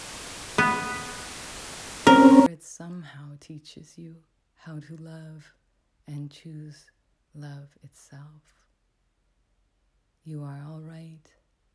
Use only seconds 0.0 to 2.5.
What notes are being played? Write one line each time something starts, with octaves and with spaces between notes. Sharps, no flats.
B3
C4 C#4 A#4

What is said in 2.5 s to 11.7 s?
it somehow teaches you how to love and choose love itself. You are all right.